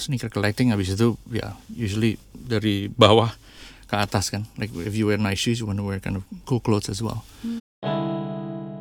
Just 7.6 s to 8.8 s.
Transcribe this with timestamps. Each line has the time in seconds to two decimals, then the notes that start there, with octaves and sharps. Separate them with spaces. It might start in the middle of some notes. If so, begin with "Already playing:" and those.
7.83 C2 D3 G#3 E4 A5